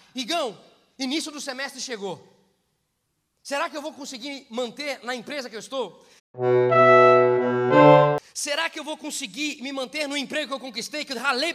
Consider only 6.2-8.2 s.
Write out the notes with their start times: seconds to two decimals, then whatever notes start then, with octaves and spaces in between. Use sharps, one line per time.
6.37 B2
6.71 B2 E5
7.38 B2
7.71 D3 C5